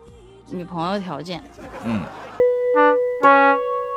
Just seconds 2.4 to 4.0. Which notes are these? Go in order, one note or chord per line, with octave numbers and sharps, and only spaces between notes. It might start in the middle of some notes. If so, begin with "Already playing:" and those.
Already playing: B4
D4
C#4 C#5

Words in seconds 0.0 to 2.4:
女朋友条件。嗯，